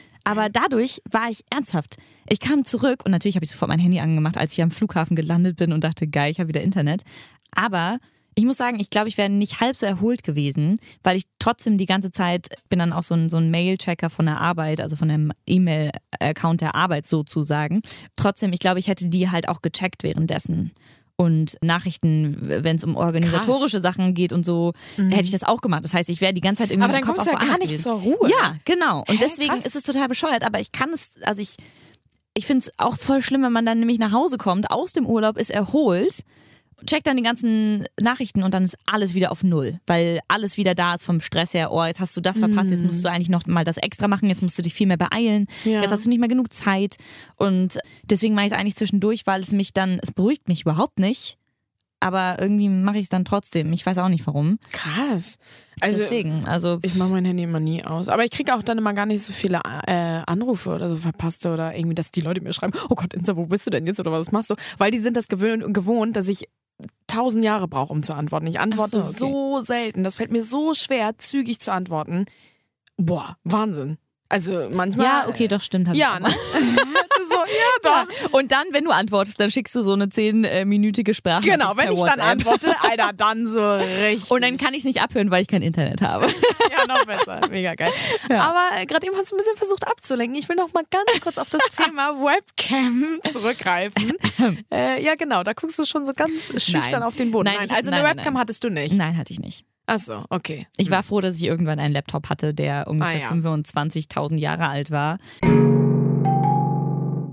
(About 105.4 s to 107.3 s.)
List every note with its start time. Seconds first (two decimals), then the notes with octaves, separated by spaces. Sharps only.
105.43 C#3 E3 F#3 A#3 G#4
106.25 G5
106.44 G#5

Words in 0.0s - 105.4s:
Aber dadurch war ich ernsthaft. Ich kam zurück und natürlich habe ich sofort mein Handy angemacht, als ich am Flughafen gelandet bin und dachte, geil, ich habe wieder Internet. Aber Ich muss sagen, ich glaube, ich wäre nicht halb so erholt gewesen, weil ich trotzdem die ganze Zeit bin dann auch so ein, so ein Mail-Checker von der Arbeit, also von dem E-Mail-Account der Arbeit sozusagen. Trotzdem, ich glaube, ich hätte die halt auch gecheckt währenddessen. Und Nachrichten, wenn es um organisatorische Sachen geht und so, hätte ich das auch gemacht. Das heißt, ich wäre die ganze Zeit irgendwie Aber im dann Kopf kommst du ja gar nicht gewesen. zur Ruhe. Ja, genau. Und Hä, deswegen krass. ist es total bescheuert. Aber ich kann es, also ich, ich finde es auch voll schlimm, wenn man dann nämlich nach Hause kommt, aus dem Urlaub, ist erholt, checkt dann die ganzen Nachrichten und dann ist alles wieder auf Null. Weil alles wieder da ist vom Stress her. Oh, jetzt hast du das verpasst, jetzt musst du eigentlich noch mal das extra machen, jetzt musst du dich viel mehr beeilen. Ja. Jetzt hast du nicht mehr genug Zeit. Und deswegen mache ich es eigentlich zwischendurch, weil es mich dann, es beruhigt mich überhaupt nicht. Aber irgendwie mache ich es dann trotzdem. Ich weiß auch nicht warum. Krass. Also, Deswegen, also Ich mache mein Handy immer nie aus. Aber ich kriege auch dann immer gar nicht so viele äh, Anrufe oder so verpasste oder irgendwie, dass die Leute mir schreiben, oh Gott, Insta, wo bist du denn jetzt oder was machst du? Weil die sind das gewöhnt, gewohnt, dass ich tausend Jahre brauche, um zu antworten. Ich antworte so, okay. so selten. Das fällt mir so schwer, zügig zu antworten. Boah, Wahnsinn. Also manchmal. ja, okay, doch stimmt. Ja, ne? so, ja, doch. Und dann, wenn du antwortest, dann schickst du so eine zehnminütige Sprache. Genau, wenn ich dann antworte, Alter, dann so richtig. Und dann kann ich es nicht abhören, weil ich kein Internet habe. Ja, noch besser. Mega geil. Aber äh, gerade eben hast du ein bisschen versucht abzulenken. Ich will noch mal ganz kurz auf das Thema Webcam zurückgreifen. äh, ja, genau. Da guckst du schon so ganz schüchtern Nein. auf den Boden. Nein, Nein, also nein, eine Webcam hattest du nicht. Nein, hatte ich nicht. Ach so, okay. Ich war froh, dass ich irgendwann einen Laptop hatte, der ungefähr Ah, ja. 25.000 Jahre alt war.